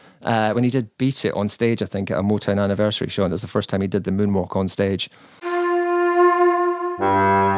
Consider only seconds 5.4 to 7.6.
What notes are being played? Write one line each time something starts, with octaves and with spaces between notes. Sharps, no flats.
F4
G2